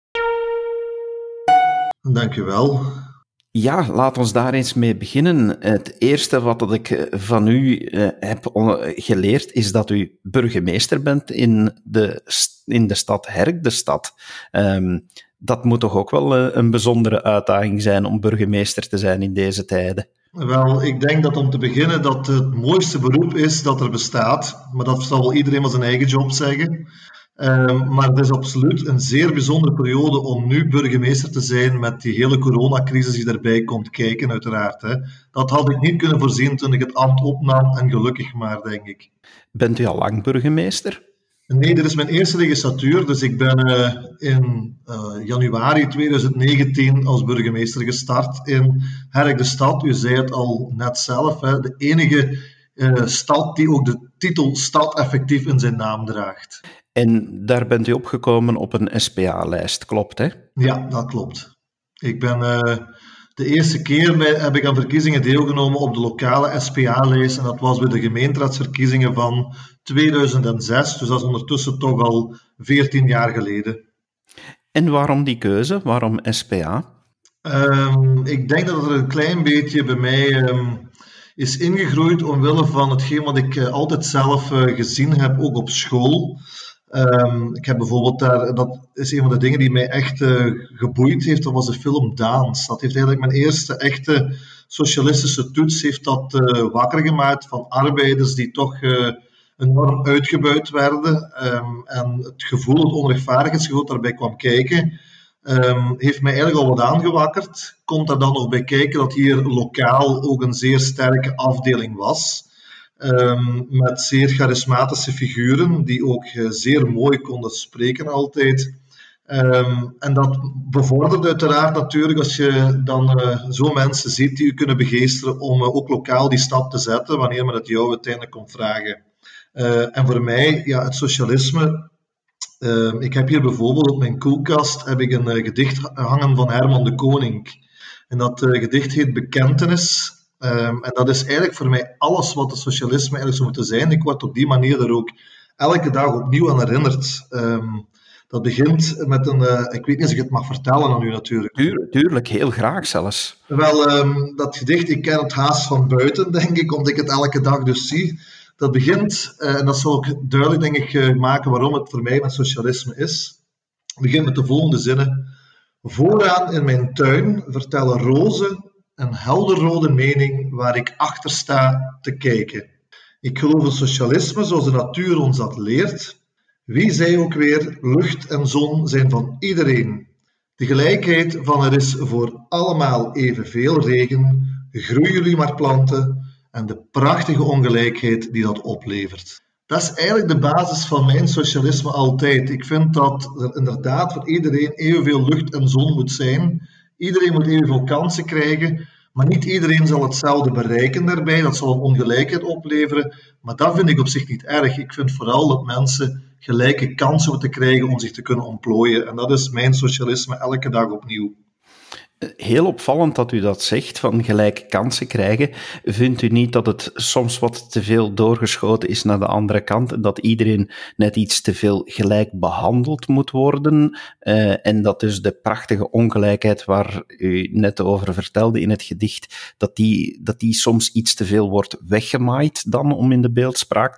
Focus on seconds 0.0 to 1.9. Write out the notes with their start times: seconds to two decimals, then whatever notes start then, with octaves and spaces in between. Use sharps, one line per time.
0.15 A#4
1.48 F#5